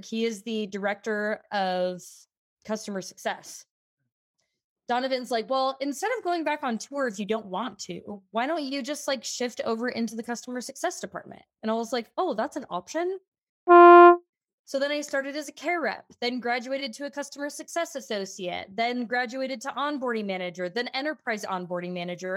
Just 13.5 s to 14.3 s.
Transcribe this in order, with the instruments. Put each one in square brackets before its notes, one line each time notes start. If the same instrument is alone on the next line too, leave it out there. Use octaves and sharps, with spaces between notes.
[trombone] F4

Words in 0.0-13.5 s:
He is the director of customer success. Donovan's like, well, instead of going back on tour if you don't want to, why don't you just like shift over into the customer success department? And I was like, oh, that's an option.